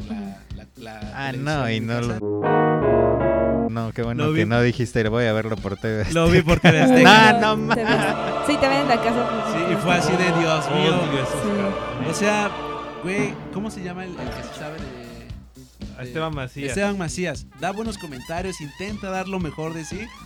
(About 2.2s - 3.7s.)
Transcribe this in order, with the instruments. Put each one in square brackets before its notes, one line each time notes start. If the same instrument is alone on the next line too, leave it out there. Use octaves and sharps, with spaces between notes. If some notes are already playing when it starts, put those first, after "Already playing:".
Already playing: [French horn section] G#2
[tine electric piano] D#3 A#3 D#4 F#4 B4
[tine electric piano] C#2 C#3 G#3 C#4 E4 [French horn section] A#2
[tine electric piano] C#2 C#3 G#3 C#4 E4 [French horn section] A#2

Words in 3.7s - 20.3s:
no, qué bueno Lo que vi- no dijiste, voy a verlo por TV. Lo vi por TV Azteca. Ah, no Te ves- Sí, te ven en la casa. Sí, y fue así de Dios mío. Odio esos Sí. O sea, güey, ¿cómo se llama el, el que se sabe de- Esteban Macías. Esteban Macías. Da buenos comentarios, intenta dar lo mejor de sí.